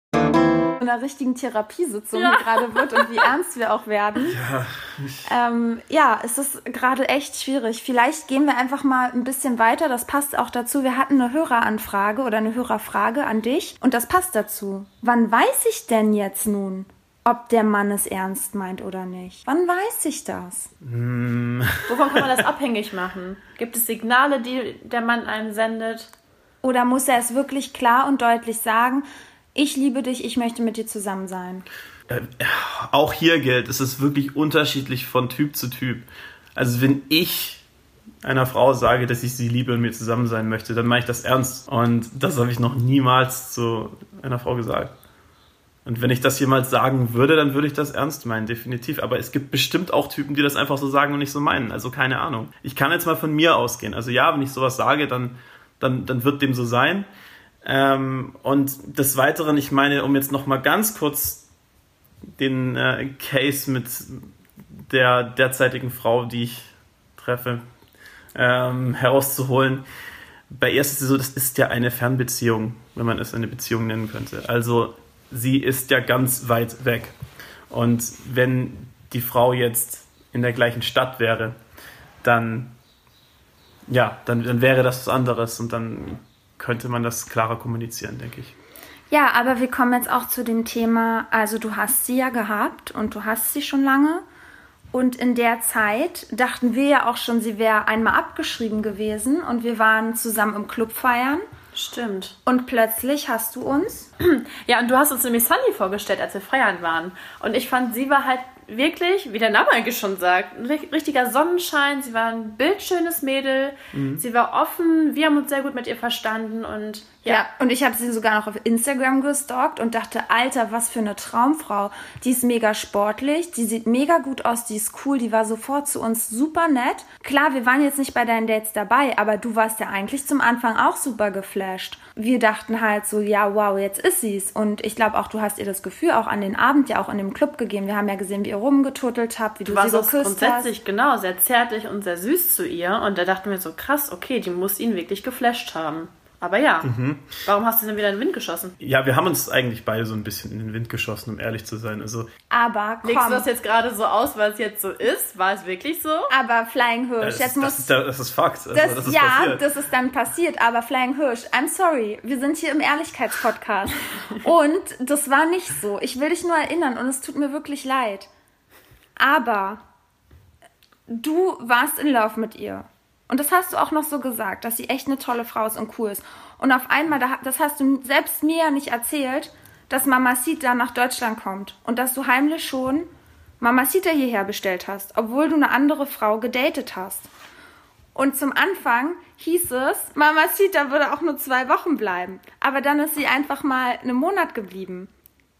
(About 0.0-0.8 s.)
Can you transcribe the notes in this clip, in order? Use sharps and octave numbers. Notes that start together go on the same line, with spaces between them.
D#2 D3 E3 A#3 D4
E3 C4 E4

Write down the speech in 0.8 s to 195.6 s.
einer richtigen Therapiesitzung Ja. gerade wird und wie ernst wir auch werden. Ja, ähm, ja es ist gerade echt schwierig. Vielleicht gehen wir einfach mal ein bisschen weiter. Das passt auch dazu. Wir hatten eine Höreranfrage oder eine Hörerfrage an dich und das passt dazu. Wann weiß ich denn jetzt nun, ob der Mann es ernst meint oder nicht? Wann weiß ich das? Wovon kann man das abhängig machen? Gibt es Signale, die der Mann einem sendet? Oder muss er es wirklich klar und deutlich sagen? Ich liebe dich, ich möchte mit dir zusammen sein. Äh, auch hier gilt, es ist wirklich unterschiedlich von Typ zu Typ. Also wenn ich einer Frau sage, dass ich sie liebe und mit mir zusammen sein möchte, dann meine ich das ernst. Und das habe ich noch niemals zu einer Frau gesagt. Und wenn ich das jemals sagen würde, dann würde ich das ernst meinen, definitiv. Aber es gibt bestimmt auch Typen, die das einfach so sagen und nicht so meinen. Also keine Ahnung. Ich kann jetzt mal von mir ausgehen. Also ja, wenn ich sowas sage, dann, dann, dann wird dem so sein. Ähm, und des Weiteren, ich meine, um jetzt noch mal ganz kurz den äh, Case mit der derzeitigen Frau, die ich treffe, ähm, herauszuholen. Bei ihr ist es so, das ist ja eine Fernbeziehung, wenn man es eine Beziehung nennen könnte. Also sie ist ja ganz weit weg. Und wenn die Frau jetzt in der gleichen Stadt wäre, dann ja, dann, dann wäre das was anderes und dann könnte man das klarer kommunizieren, denke ich. Ja, aber wir kommen jetzt auch zu dem Thema, also du hast sie ja gehabt und du hast sie schon lange. Und in der Zeit dachten wir ja auch schon, sie wäre einmal abgeschrieben gewesen und wir waren zusammen im Club feiern. Stimmt. Und plötzlich hast du uns. Ja, und du hast uns nämlich Sunny vorgestellt, als wir feiern waren. Und ich fand, sie war halt wirklich, wie der Name eigentlich schon sagt, ein ri- richtiger Sonnenschein. Sie war ein bildschönes Mädel. Sie war offen. Wir haben uns sehr gut mit ihr verstanden. Und Ja, ja, und ich habe sie sogar noch auf Instagram gestalkt und dachte, Alter, was für eine Traumfrau. Die ist mega sportlich, die sieht mega gut aus, die ist cool, die war sofort zu uns super nett. Klar, wir waren jetzt nicht bei deinen Dates dabei, aber du warst ja eigentlich zum Anfang auch super geflasht. Wir dachten halt so, ja, wow, jetzt ist sie's. Und ich glaube auch, du hast ihr das Gefühl auch an den Abend ja auch in dem Club gegeben. Wir haben ja gesehen, wie ihr rumgetuttelt habt, wie du, du warst sie geküsst grundsätzlich genau sehr zärtlich und sehr süß zu ihr. Und da dachten wir so, krass, okay, die muss ihn wirklich geflasht haben. Aber ja, warum hast du denn wieder in den Wind geschossen? Ja, wir haben uns eigentlich beide so ein bisschen in den Wind geschossen, um ehrlich zu sein. Also. Aber Legst du komm, das jetzt gerade so aus, weil es jetzt so ist? War es wirklich so? aber Flying Hirsch, das, jetzt das, muss ist, das ist Fakt. Also, Das, das ist ja, passiert. das ist dann passiert, aber Flying Hirsch, I'm sorry, wir sind hier im Ehrlichkeitspodcast. und das war nicht so. Ich will dich nur erinnern und es tut mir wirklich leid. Aber du warst in Love mit ihr. Und das hast du auch noch so gesagt, dass sie echt eine tolle Frau ist und cool ist. Und auf einmal, da- das hast du selbst mir ja nicht erzählt, dass Mamacita nach Deutschland kommt. Und dass du heimlich schon Mamacita hierher bestellt hast, obwohl du eine andere Frau gedatet hast. Und zum Anfang hieß es, Mamacita würde auch nur zwei Wochen bleiben. Aber dann ist sie einfach mal einen Monat geblieben.